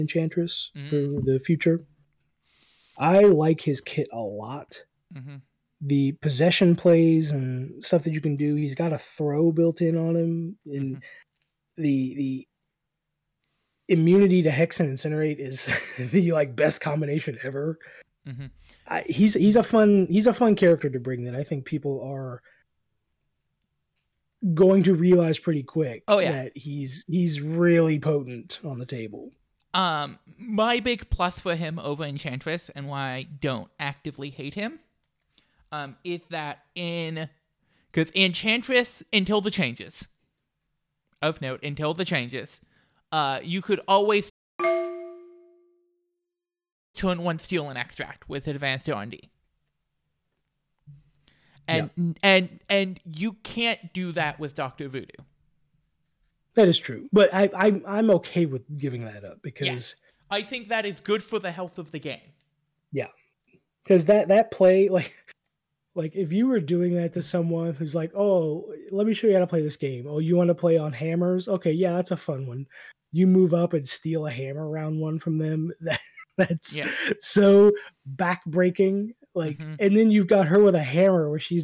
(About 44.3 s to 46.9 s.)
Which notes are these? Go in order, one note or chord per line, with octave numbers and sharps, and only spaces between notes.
F4 E5